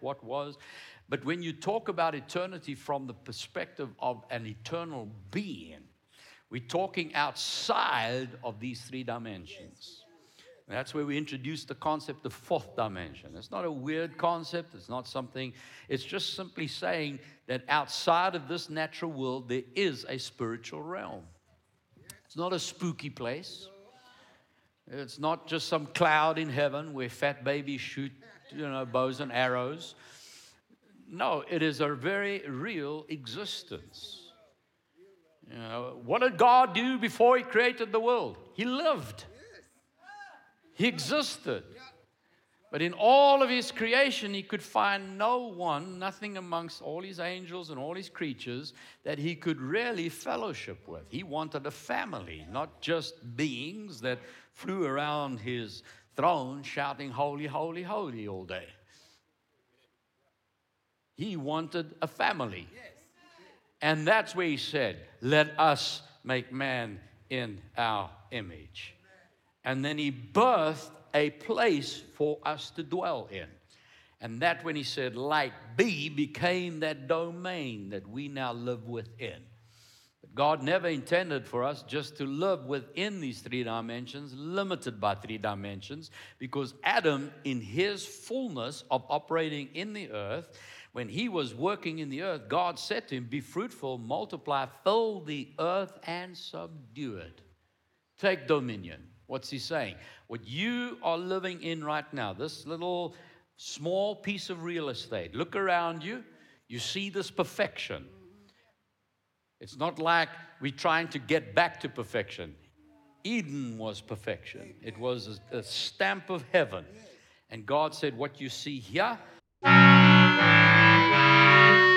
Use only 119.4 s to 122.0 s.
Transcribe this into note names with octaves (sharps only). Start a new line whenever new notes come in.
B2 F#3 C#4
D4
A2 E3 G3
E4
C#3 G3 E4
F#4